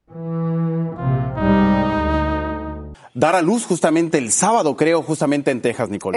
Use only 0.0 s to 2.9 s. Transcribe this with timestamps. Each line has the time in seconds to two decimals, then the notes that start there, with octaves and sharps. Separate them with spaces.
0.11 E3
0.97 A#1 C3 F4
1.38 C2 G#2 G3 D#4
1.97 D2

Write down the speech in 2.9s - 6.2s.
dar a luz justamente el sábado, creo, justamente en Texas, Nicole.